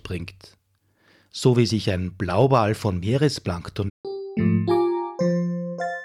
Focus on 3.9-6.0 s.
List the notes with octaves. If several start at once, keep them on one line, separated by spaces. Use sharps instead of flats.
G4
G#2 F3 A3
F4 G4 G#5 A#5 D6
F3 C5
C5 F5 A6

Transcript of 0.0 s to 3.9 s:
bringt. So wie sich ein Blauwal von Meeresplankton